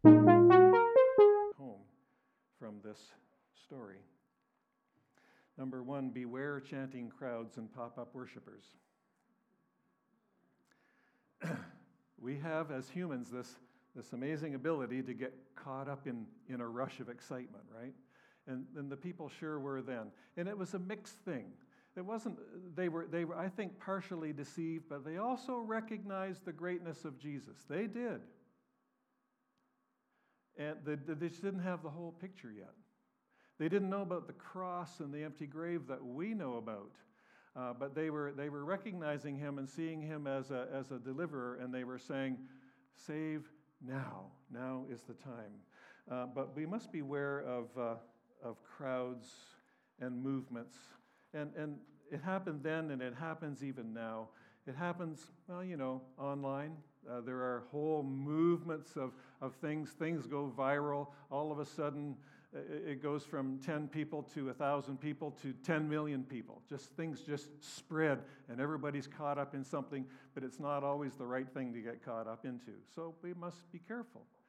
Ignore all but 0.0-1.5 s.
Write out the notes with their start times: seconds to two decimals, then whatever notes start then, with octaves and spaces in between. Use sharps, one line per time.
0.04 A#2 G#3 D#4
0.27 F4
0.50 F#4
0.73 A#4
0.96 C5
1.18 G#4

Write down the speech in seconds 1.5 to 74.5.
home from this story. Number one, beware chanting crowds and pop up worshipers. we have, as humans, this, this amazing ability to get caught up in, in a rush of excitement, right? And, and the people sure were then. And it was a mixed thing. It wasn't, they were, they were, I think, partially deceived, but they also recognized the greatness of Jesus. They did. And they, they just didn't have the whole picture yet. They didn't know about the cross and the empty grave that we know about. Uh, but they were, they were recognizing him and seeing him as a, as a deliverer, and they were saying, Save now. Now is the time. Uh, but we must beware of, uh, of crowds and movements. And, and it happened then, and it happens even now. It happens, well, you know, online. Uh, there are whole movements of, of things. Things go viral. All of a sudden, it goes from 10 people to 1,000 people to 10 million people. Just things just spread, and everybody's caught up in something, but it's not always the right thing to get caught up into. So we must be careful.